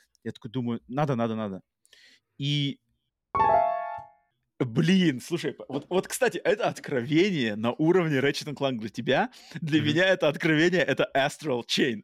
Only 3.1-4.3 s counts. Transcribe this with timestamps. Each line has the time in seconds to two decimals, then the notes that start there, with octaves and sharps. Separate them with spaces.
3.35 C#6
3.39 A5
3.44 G#5
3.49 E5
3.54 F5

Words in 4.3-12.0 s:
Блин, слушай, вот, вот, кстати, это откровение на уровне Ratchet Clank для тебя. Для mm-hmm. меня это откровение, это Astral Chain.